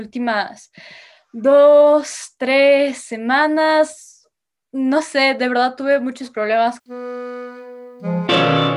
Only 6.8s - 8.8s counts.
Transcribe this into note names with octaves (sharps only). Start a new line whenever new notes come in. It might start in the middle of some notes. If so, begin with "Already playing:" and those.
B3
F3 G#3
B2 D#3 C#4 F4 A4 C#5 D5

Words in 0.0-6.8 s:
últimas dos, tres semanas, no sé, de verdad tuve muchos problemas